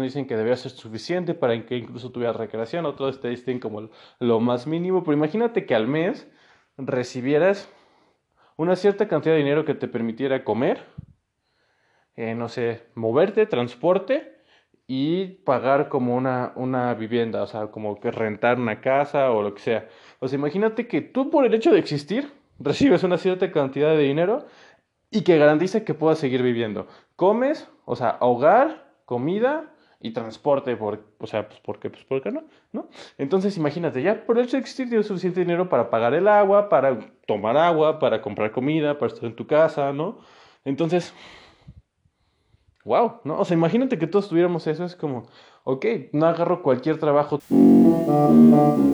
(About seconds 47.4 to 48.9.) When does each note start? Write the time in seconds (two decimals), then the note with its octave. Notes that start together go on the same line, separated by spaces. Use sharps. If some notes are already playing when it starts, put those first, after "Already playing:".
47.50 F#1
47.83 E3
48.07 D3
48.27 D#2
48.51 D3
48.75 C#2